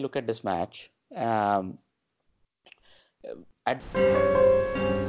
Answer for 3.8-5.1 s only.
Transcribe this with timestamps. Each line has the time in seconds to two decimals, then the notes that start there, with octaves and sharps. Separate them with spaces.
3.95 G2 G3 C#4 C5
4.15 C#5
4.35 C5
4.75 G2 G3 C#4 C5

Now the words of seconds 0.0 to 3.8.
look at this match. Um, at